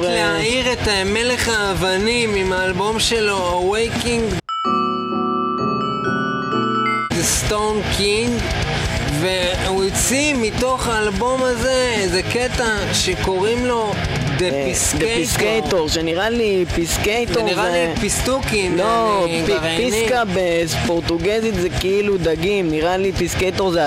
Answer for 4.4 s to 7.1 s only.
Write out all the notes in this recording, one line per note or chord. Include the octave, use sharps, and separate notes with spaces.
E6
A2 F#3 B3 F#4 D6
A2 F#3 B3 F#4
E1 D2 C3 F#3 D6
E6
E1 D2 C3 F#3 F#6
D6
B2 A3 E4 A4 E6
E6
E6
C7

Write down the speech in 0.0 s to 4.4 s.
אה, להעיר את אה, מלך האבנים עם האלבום שלו Awaking